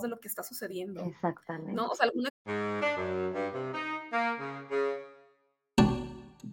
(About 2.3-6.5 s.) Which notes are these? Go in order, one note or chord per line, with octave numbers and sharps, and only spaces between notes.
G#2
D4
F#2
G2
C3
D#4
A#3
C#3
C#3
D4 F#4 C#5 G5 A5